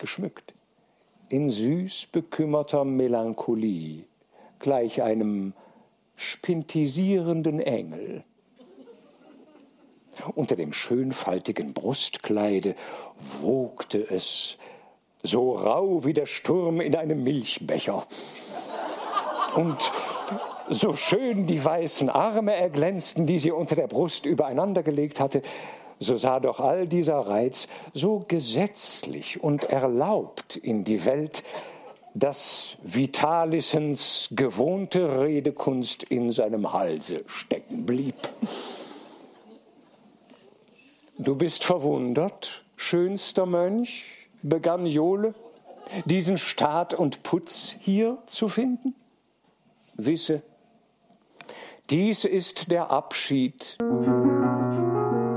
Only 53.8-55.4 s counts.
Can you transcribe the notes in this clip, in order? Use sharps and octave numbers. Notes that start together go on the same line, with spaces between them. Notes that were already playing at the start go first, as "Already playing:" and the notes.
Already playing: A#3
B2
B2
C#4
B2
B2
F4
G#4
A#3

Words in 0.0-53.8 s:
geschmückt, in süß bekümmerter Melancholie, gleich einem spintisierenden Engel. Unter dem schönfaltigen Brustkleide wogte es, so rau wie der Sturm in einem Milchbecher. Und so schön die weißen Arme erglänzten, die sie unter der Brust übereinander gelegt hatte, so sah doch all dieser Reiz so gesetzlich und erlaubt in die Welt, dass Vitalisens gewohnte Redekunst in seinem Halse stecken blieb. Du bist verwundert, schönster Mönch, begann Jole, diesen Staat und Putz hier zu finden? Wisse, dies ist der Abschied,